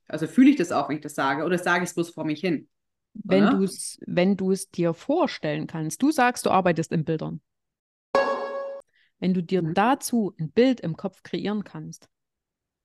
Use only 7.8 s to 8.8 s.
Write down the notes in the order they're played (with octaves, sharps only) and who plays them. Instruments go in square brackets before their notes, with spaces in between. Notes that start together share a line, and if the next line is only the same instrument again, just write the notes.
[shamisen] C#5